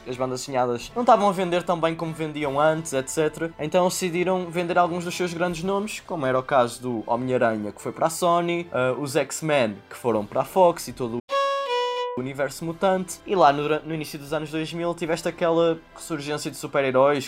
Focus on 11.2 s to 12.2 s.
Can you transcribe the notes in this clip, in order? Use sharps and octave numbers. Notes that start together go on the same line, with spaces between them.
C#5
B4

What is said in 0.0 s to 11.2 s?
as bandas assinhadas não estavam a vender tão bem como vendiam antes, etc. Então decidiram vender alguns dos seus grandes nomes, como era o caso do Homem-Aranha, que foi para a Sony, uh, os X-Men, que foram para a Fox e todo o